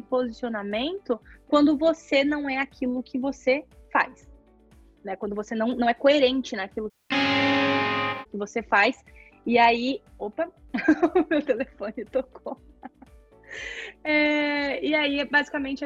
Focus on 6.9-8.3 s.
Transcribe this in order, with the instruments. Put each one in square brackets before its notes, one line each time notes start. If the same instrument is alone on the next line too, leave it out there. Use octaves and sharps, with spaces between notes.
[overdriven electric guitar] C4 G#4 [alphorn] C#4